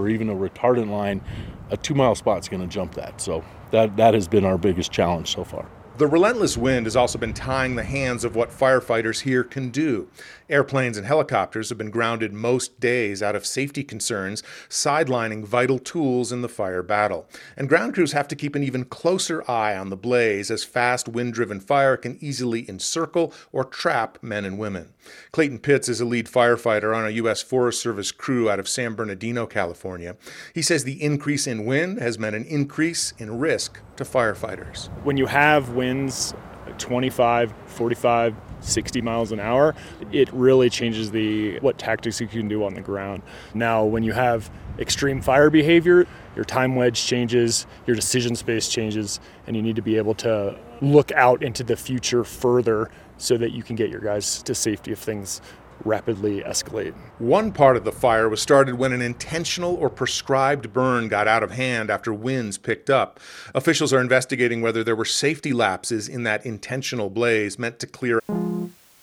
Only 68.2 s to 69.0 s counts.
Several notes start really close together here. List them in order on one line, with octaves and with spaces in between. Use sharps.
G#3 F3 F4